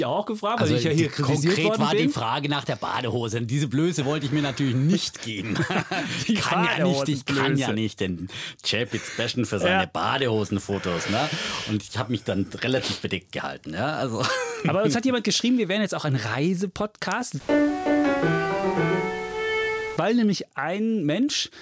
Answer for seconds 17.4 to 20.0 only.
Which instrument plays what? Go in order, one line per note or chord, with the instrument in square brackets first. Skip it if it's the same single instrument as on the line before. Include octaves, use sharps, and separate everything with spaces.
[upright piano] D4
[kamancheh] F#4
[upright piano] D4
C#4
[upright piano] E3 [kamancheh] G4
[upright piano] G3
F#3
[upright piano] E3 [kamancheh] A4
[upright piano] F#3
[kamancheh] A4